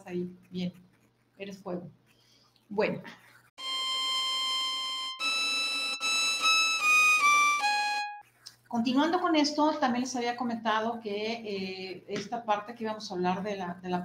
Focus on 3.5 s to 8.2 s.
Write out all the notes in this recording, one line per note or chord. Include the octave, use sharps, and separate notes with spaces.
C6
E6
E6
E6
D#6
D6
G#5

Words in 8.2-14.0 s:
continuando con esto, también les había comentado que eh, esta parte que íbamos a hablar de la,